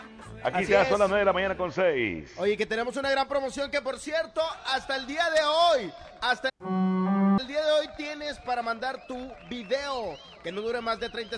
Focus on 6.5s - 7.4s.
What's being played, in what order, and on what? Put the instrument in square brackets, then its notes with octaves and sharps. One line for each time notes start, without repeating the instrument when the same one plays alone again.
[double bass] F#3
G3